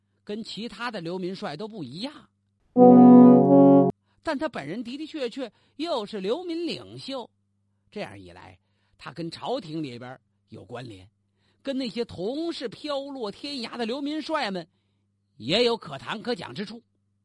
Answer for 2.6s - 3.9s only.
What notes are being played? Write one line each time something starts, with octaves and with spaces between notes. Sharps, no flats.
C#3 F#3 B3
C#4